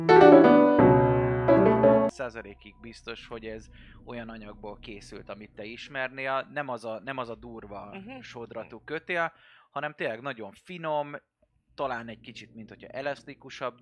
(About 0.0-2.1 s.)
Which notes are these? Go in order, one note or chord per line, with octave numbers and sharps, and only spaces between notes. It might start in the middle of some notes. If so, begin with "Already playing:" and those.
Already playing: E3
F#4 A4
G4
D4 F#4
C#4 E4
B3 D4
C#2 B2 F#3
C#4 E4
G3
A3
A3 C#4